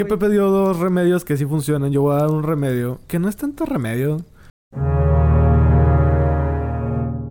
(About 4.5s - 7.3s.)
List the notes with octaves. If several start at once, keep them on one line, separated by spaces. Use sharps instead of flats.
D#2 A#2 C#3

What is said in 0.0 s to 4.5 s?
que güey. Pepe dio dos remedios que sí funcionan, yo voy a dar un remedio que no es tanto remedio,